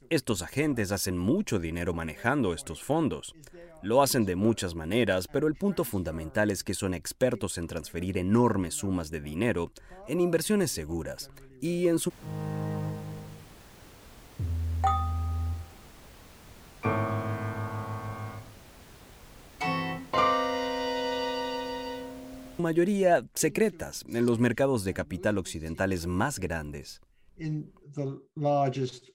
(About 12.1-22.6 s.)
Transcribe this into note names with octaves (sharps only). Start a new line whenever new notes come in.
G#2 D#3
E2
G5 D#6
G#1 A2 A4 C#5 D6 D7
E3 C4 F#4 A4 B5
C4 B4 C5 D#5 F5 A#5 C6 D6